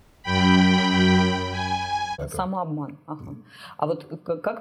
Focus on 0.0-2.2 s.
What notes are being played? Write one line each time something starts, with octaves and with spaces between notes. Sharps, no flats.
F#2 G5 B5
G#5